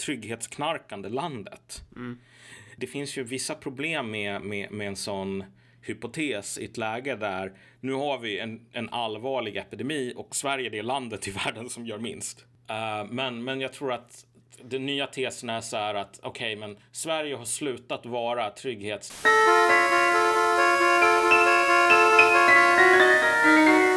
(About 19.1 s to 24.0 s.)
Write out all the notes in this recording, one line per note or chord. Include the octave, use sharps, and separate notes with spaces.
A4 A#6
F4
C#5 B6
F4
A4
F4
C#5
F4
A4 D7
F4
E7
C#5
F4
A4 E7
F4
D#7
C#5
B6
F4
F#4 A#6
G#6
D#5 A6
A#4 A#6
D#4 B6
C#7
F#4 C7